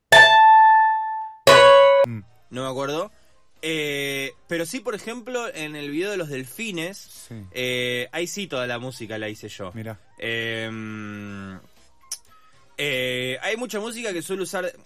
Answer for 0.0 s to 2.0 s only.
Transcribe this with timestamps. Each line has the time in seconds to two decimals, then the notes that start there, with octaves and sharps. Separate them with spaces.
0.12 A5
1.47 B4 C#5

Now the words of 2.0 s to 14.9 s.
Mm. No me acuerdo. Eh, pero sí, por ejemplo, en el video de los delfines, Sí. eh, ahí sí toda la música la hice yo. Mira. Eh, eh, hay mucha música que suelo usar.